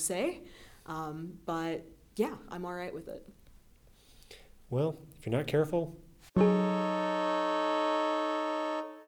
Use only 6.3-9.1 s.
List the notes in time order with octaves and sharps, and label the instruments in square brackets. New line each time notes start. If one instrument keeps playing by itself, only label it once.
[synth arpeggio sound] F#3 G#4 [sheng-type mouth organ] D#4 A4 C#5